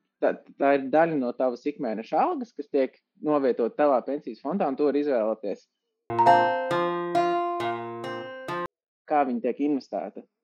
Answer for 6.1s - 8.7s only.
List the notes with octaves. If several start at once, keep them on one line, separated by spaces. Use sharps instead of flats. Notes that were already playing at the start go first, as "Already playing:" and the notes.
Already playing: A#2
A#5
C4 F5 A5
F3
F4
A#2
C4
F3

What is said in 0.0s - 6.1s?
tā, tā ir daļa no tavas ikmēneša algas, kas tiek novietot tavā pensijas fondā, un to var izvēlēties,